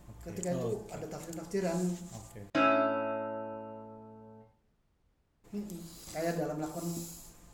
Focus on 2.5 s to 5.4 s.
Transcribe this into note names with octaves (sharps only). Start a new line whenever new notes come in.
A2 C#4 E4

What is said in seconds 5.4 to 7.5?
Mm-mm. kayak dalam lakon